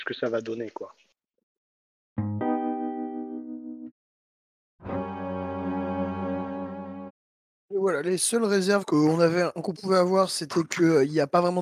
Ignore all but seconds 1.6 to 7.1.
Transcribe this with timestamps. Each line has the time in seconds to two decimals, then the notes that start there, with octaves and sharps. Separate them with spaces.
2.18 G#2
2.41 B3 D#4 G4
4.83 F#2 G3 C#4